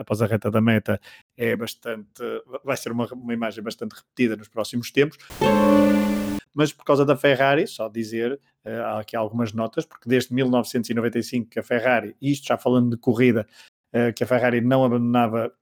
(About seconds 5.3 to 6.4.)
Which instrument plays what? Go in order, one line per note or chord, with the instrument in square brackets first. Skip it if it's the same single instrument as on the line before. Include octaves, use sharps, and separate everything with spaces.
[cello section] G#2 [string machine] D4 [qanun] A4 C5 C#5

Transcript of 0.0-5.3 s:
após a reta da meta é bastante vai ser uma, uma imagem bastante repetida nos próximos tempos